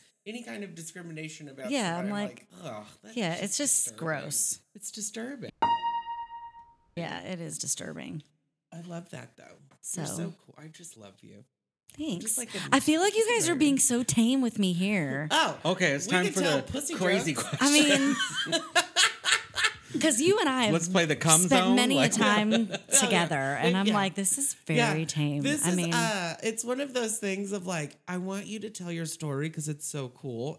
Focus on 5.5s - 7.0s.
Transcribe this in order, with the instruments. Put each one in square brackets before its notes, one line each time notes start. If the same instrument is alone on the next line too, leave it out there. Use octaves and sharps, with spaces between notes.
[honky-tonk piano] A#5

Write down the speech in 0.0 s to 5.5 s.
Kind of, any kind of discrimination about. Yeah, I'm like- that's Yeah, it's just disturbing. gross. It's disturbing.